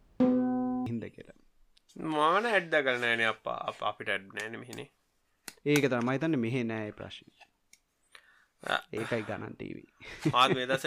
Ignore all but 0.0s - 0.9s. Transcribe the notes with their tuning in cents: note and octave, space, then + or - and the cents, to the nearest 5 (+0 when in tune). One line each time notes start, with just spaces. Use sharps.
B3 +35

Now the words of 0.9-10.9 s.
හින්ද කියලා. මාන ඇඩ්ද කරනෑන අප අපිට ඇඩ් නෑන මෙහෙනේ. ඒක තමයිතන්න මෙහෙ නෑ ප්‍රශ්න ඒකයි ගණන් ටීවී. මේ දස